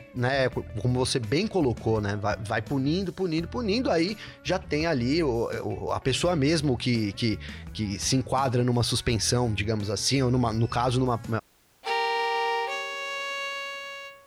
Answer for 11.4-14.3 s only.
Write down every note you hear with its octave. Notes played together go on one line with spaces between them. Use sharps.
G4 A#4
C#5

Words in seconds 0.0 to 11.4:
né, como você bem colocou, né, vai, vai punindo, punindo, punindo, aí já tem ali o, o, a pessoa mesmo que, que, que se enquadra numa suspensão, digamos assim, ou numa, no caso, numa,